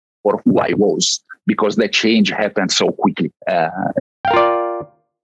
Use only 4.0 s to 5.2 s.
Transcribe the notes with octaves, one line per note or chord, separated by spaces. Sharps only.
F4 A#4 D5 F5 G5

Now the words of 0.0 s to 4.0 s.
who I was because the change happened so quickly. Uh,